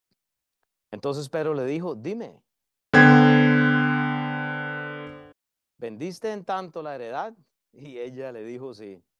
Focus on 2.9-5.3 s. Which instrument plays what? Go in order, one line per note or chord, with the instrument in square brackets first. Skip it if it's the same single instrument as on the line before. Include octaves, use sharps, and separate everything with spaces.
[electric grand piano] D3 B3 C5 F#5 G5 G#6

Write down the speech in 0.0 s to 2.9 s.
Entonces Pedro le dijo, dime,